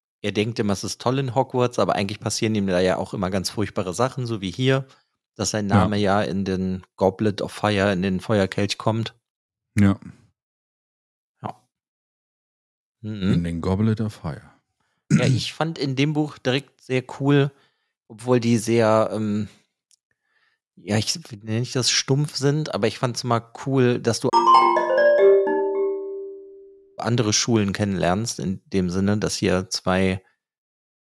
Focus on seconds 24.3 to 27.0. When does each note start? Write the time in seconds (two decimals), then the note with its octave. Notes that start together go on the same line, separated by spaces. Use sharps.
24.33 F4 A#5 D6
24.47 C6
24.54 G5 A#5
24.62 F4
24.76 D#5
24.90 C5
24.98 D5
25.18 G4 D#5
25.47 D#4
25.75 G4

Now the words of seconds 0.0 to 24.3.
er denkt immer, es ist toll in Hogwarts, aber eigentlich passieren ihm da ja auch immer ganz furchtbare Sachen, so wie hier, dass sein Name ja, ja in den Goblet of Fire, in den Feuerkelch kommt. Ja. Ja. Mhm. In den Goblet of Fire. Ja, ich fand in dem Buch direkt sehr cool, obwohl die sehr, ähm, ja, ich nenne nicht das stumpf sind, aber ich fand es mal cool, dass du